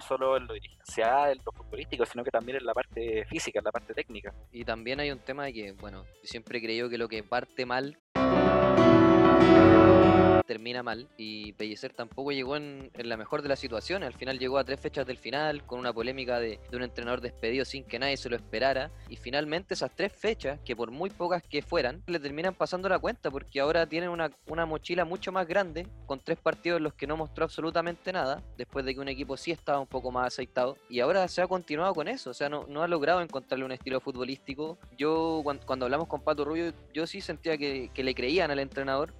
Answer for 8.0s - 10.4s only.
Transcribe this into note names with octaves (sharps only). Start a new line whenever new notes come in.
C2 C4
F#3 D4
C2
C2
B2 E4
B2
F#3
C2
F#3 E4
G1
G1
F#3
F#3
F#3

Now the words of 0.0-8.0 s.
solo en lo dirigencial, en lo futbolístico, sino que también en la parte física, en la parte técnica. Y también hay un tema de que, bueno, siempre creyó que lo que parte mal